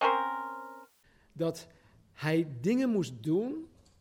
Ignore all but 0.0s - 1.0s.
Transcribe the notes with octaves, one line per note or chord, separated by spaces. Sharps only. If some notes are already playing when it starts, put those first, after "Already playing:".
C4 C#4 A#4 C5